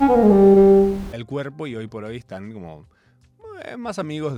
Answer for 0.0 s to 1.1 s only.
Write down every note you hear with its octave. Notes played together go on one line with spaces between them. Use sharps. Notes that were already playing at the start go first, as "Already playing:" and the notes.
C#4
B3
A#3
G#3
G3
G3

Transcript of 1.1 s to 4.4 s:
al cuerpo y hoy por hoy están como eh, más amigos